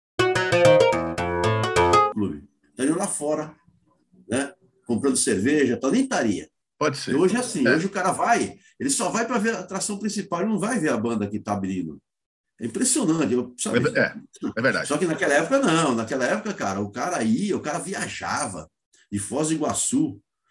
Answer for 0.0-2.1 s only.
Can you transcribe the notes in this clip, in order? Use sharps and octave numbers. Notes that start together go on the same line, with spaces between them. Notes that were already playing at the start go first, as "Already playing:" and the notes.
F#4
F#3
F3
D#3
A#4
E2
F2
A2
F#4
F2
G#4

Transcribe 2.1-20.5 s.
clube, estariam lá fora, né? comprando cerveja, tal, nem estaria. Pode ser. E hoje é assim, é. hoje o cara vai, ele só vai para ver a atração principal, ele não vai ver a banda que está abrindo. É impressionante, eu? É, é, é, verdade. Só que naquela época não, naquela época, cara, o cara ia, o cara viajava de Foz do Iguaçu,